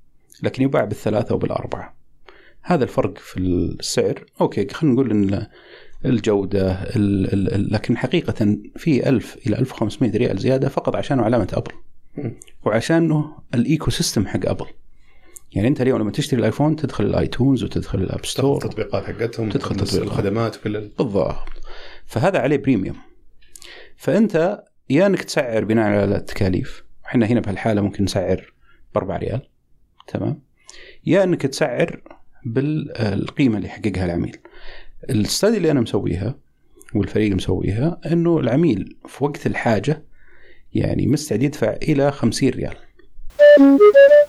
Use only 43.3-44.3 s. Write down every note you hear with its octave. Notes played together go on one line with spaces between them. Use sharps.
D5
C#4
G#4
C#5
D5